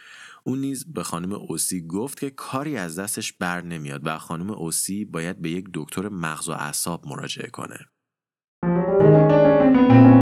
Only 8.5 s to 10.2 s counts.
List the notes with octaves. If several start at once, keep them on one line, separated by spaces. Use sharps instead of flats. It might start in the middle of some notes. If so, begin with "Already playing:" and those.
F3
F#3
G3
D#3 G#3
C#4
D4
C#4
C4
B3
A#2 C4
C#4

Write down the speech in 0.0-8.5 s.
اون نیز به خانم اوسی گفت که کاری از دستش بر نمیاد و خانم اوسی باید به یک دکتر مغز و اعصاب مراجعه کنه.